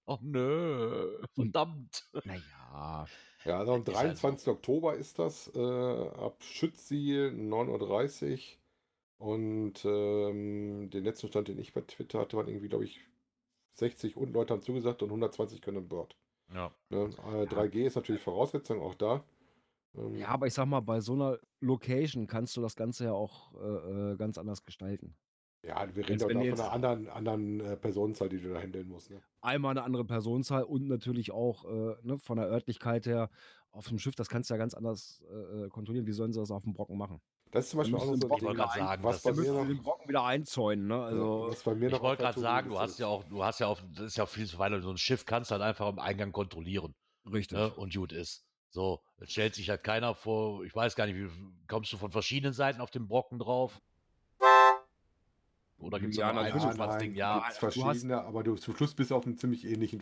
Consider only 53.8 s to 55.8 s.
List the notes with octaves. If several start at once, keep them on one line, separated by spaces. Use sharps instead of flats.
G4 C5 E5 A5